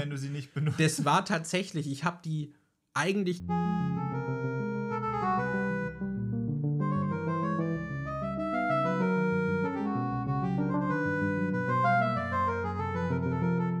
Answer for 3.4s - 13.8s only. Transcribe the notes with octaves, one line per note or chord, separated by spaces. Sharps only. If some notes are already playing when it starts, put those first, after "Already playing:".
Already playing: F2
F3 G#4
G#3
C#3
C3 A4
C3 A#4
C3
C3
G#3
G#3
B2 A4
C#2 A4
G#4
G3 F#4
C3 B4
G3
E3
C2
G3
A#2
A#3
D3
D3
G3 C5
C#5
G2
C5
E3 A#4
E3 C5
G#3 C#5
E3 D5
C#2
C#3
C#2 D#5
G3 E5
D#4 E5
B3 F5
C#3 E5
F#3 B4
F#3 A#4
D#3
G2
G2
C#4 A4
G4
G#3 F#4
B2
C2
C#3 F#4
F#3 G4
D4 A#4
C5
D4
C5
D#3 B4
G2
G2
F#3
B2 B4
B2 C5
G3 F5
A#3 E5
F#2 D5
F#2 C5
F#2 A#4
F#2 G#4
C3 A4
F3 B4
C3 A#4
C3 A#4
A4
F3 A#4
A4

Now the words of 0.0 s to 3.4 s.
wenn du sie nicht benutzt? Das war tatsächlich, ich habe die eigentlich